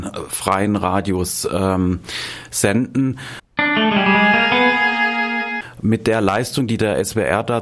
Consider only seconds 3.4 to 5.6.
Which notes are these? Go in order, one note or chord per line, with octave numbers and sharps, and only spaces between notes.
D4
A3
G#3
G3 G#4
G3
G#3
A#3
B3
A#3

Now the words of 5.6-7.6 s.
mit der Leistung, die der SWR da